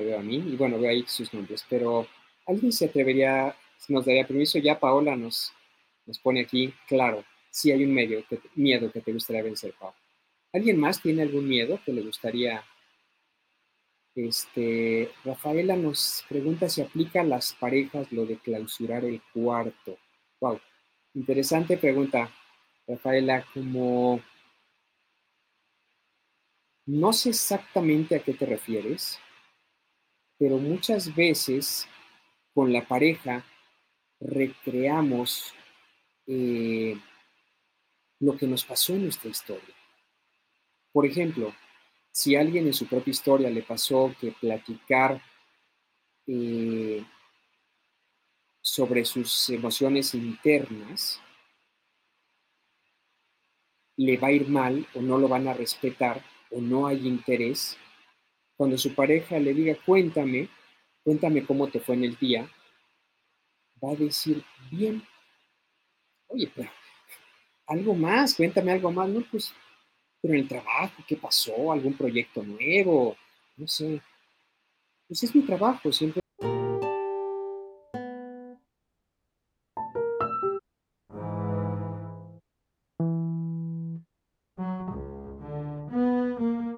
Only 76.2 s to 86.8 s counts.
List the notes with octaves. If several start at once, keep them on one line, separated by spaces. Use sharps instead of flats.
D2 A#2 G4 A#4
D5 A5
B3
A5
A#4
E6
G4
G#2 E3
E3
F#3
C#2
D3
B3
A#3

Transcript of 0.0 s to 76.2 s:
veo a mí, y bueno, veo ahí sus nombres, pero ¿alguien se atrevería nos daría permiso, ya Paola nos, nos pone aquí, claro, si hay un medio miedo que te gustaría vencer, Paola. ¿Alguien más tiene algún miedo que le gustaría? Este, Rafaela nos pregunta si aplica a las parejas lo de clausurar el cuarto. Wow, interesante pregunta, Rafaela, como No sé exactamente a qué te refieres, pero muchas veces con la pareja recreamos eh, lo que nos pasó en nuestra historia. Por ejemplo, si alguien en su propia historia le pasó que platicar eh, sobre sus emociones internas le va a ir mal o no lo van a respetar o no hay interés, cuando su pareja le diga, cuéntame, cuéntame cómo te fue en el día, va a decir, bien, oye, pero algo más, cuéntame algo más, no, pues, pero en el trabajo, ¿qué pasó? ¿Algún proyecto nuevo? No sé. Pues es mi trabajo, siempre